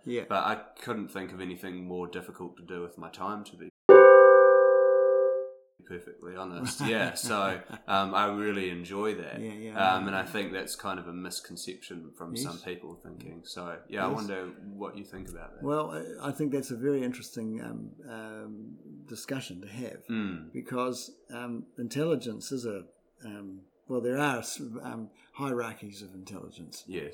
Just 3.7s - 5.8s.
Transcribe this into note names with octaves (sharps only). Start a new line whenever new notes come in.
G4 B4 C5